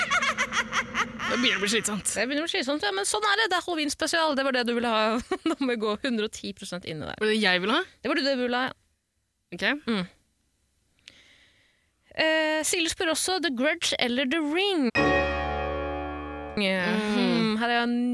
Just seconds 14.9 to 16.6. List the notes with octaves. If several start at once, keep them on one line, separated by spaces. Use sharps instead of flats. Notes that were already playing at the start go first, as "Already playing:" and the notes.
D2 C#5 A#6 D#7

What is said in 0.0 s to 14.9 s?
Det begynner å bli slitsomt. Det begynner å bli slitsomt, ja, men sånn er det. Det er halloween-spesial. Det var det du ville ha. Nå må vi gå 110 inn i det. Var det jeg ville ha? Det var det du ville ha. Ok. Eh, Silje spør også The Grudge eller The Ring.